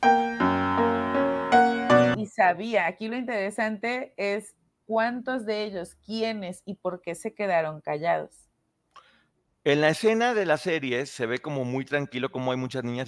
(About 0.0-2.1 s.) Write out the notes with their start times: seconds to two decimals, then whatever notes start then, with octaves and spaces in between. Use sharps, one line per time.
0.03 A#3 G5
0.40 F#2
0.78 A#3
1.14 C#4
1.52 A#3 F#5
1.90 B2 D5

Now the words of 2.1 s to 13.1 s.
Y sabía, aquí lo interesante es ¿Cuántos de ellos, quiénes y por qué se quedaron callados? En la escena de la serie se ve como muy tranquilo, como hay muchas niñas